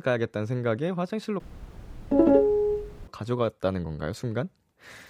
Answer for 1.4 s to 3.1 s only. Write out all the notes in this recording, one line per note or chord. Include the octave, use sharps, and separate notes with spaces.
C#4
E4
C#4
G#4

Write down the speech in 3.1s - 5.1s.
가져갔다는 건가요, 순간?